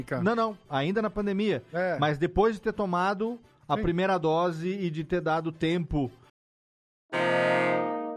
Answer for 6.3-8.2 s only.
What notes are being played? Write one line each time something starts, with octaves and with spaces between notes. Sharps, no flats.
C3 F3 G#3 A#3 D#4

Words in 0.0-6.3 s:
Não, não, ainda na pandemia. É. Mas depois de ter tomado a Sim. primeira dose e de ter dado tempo,